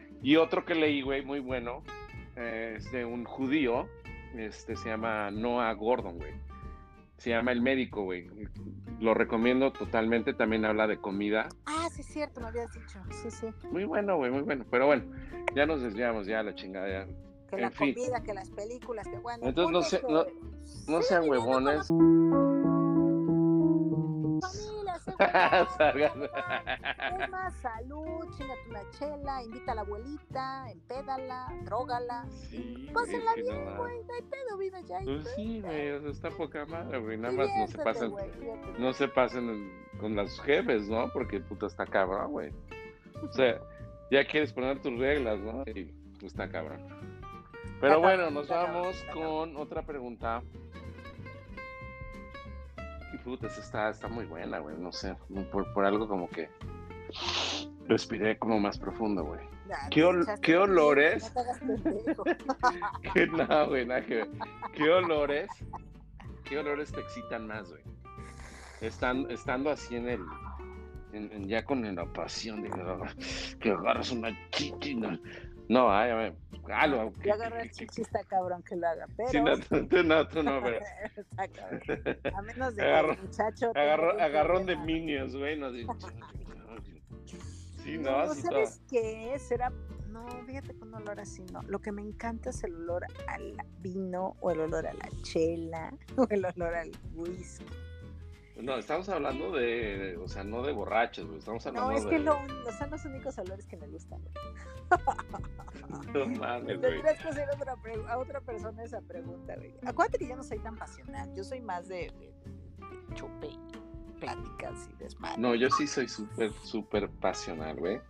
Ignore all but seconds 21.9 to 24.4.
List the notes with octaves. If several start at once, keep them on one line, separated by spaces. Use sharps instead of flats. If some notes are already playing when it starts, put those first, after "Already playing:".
Already playing: E3
E4
C#4
E3
E4
E3
D#4
D#3
D#3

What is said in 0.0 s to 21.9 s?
Y otro que leí, güey, muy bueno, eh, es de un judío. Este se llama Noah Gordon, güey. Se llama El Médico, güey. Lo recomiendo totalmente. También habla de comida. Ah, sí, es cierto, me habías dicho. Sí, sí. Muy bueno, güey, muy bueno. Pero bueno, ya nos desviamos, ya la chingada. ya. Que En la fin. comida, que las películas, que bueno. Entonces, no que sean huevones.